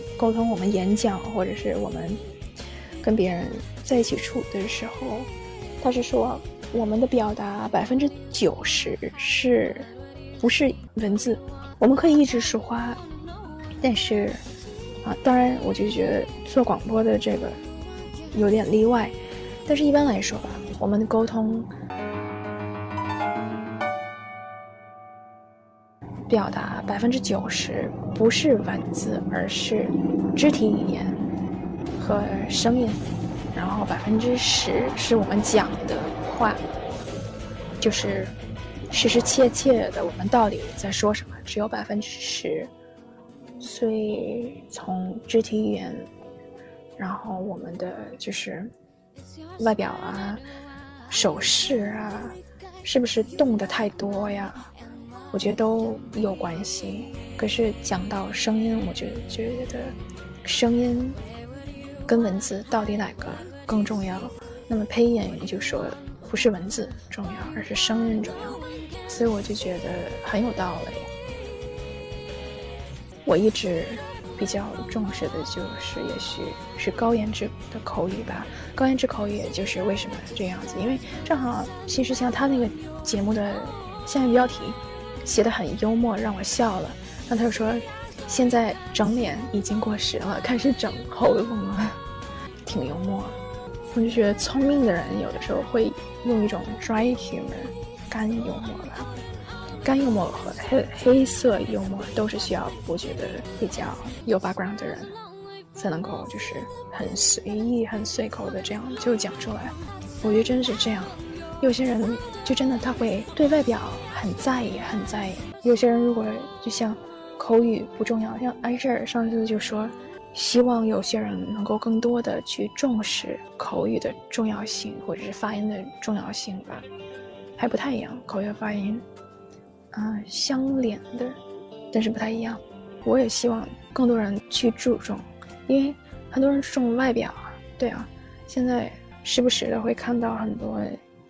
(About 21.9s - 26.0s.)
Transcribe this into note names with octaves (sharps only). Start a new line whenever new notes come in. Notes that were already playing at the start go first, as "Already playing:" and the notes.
Already playing: F#2 F#5 A5
G#3
G#2
G#2
G#3
G#2
G#2
G#2
B5
G#2 A5
G#3 F5 G#5
A2
A2
A2
D5 F#5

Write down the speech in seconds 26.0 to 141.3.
表达百分之九十不是文字，而是肢体语言和声音，然后百分之十是我们讲的话，就是实实切切的我们到底在说什么，只有百分之十。所以，从肢体语言，然后我们的就是外表啊、手势啊。是不是动的太多呀？我觉得都有关系。可是讲到声音，我就觉得声音跟文字到底哪个更重要？那么配音演员就说不是文字重要，而是声音重要。所以我就觉得很有道理。我一直。比较重视的就是，也许是高颜值的口语吧。高颜值口语，也就是为什么这样子？因为正好，其实像他那个节目的下面标题写的很幽默，让我笑了。那他就说，现在整脸已经过时了，开始整喉咙了，挺幽默。我就觉得聪明的人有的时候会 用一种 dry humor，干幽默吧。干幽默和黑黑色幽默都是需要，我觉得比较 有 background 的人 才能够就是很随意、很随口的这样就讲出来。我觉得真是这样。有些人就真的他会对外表很在意、很在意。有些人如果就像口语不重要。像艾这儿上次就说，希望有些人能够更多的去重视口语的重要性，或者是发音的重要性吧，还不太一样。口语发音，啊，相连的，但是不太一样。我也希望更多人去注重，因为很多人注重外表啊，对啊，现在时不时的会看到很多，